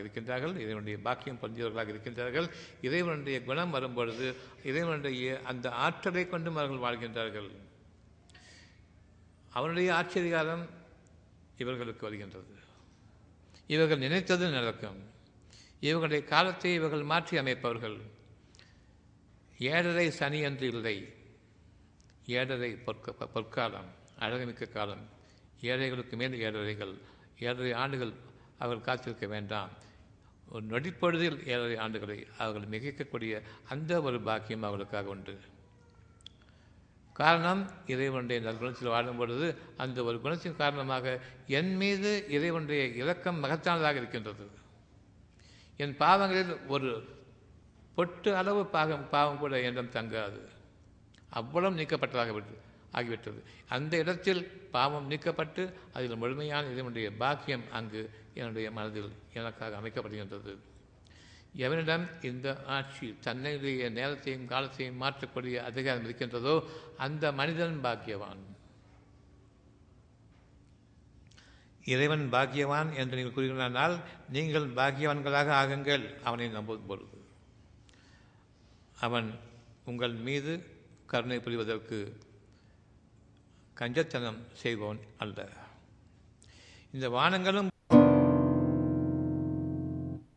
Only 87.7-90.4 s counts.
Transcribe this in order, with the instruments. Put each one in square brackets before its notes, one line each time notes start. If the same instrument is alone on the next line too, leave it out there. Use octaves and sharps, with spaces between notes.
[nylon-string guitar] F2 C3 D#3 B3 C#4 D4